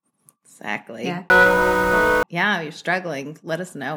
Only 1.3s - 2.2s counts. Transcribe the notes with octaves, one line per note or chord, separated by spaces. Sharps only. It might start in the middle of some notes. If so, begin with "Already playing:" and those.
Already playing: F#3 B4
D#4
A3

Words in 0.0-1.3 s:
exactly. Yeah.